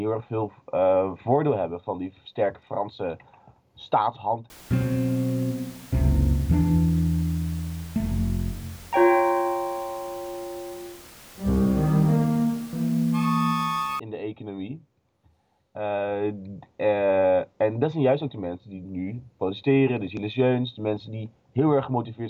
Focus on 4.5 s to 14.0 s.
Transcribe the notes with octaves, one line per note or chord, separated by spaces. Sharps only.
B2 F#3 C4
F#1 C#2 C3
E2 E3 C#4 D4
F1 A3
F4 C#5 G5 A#5
C2 G#2 G3
D#3 G3
A#3
E3 A#3
A5 C#6 D#6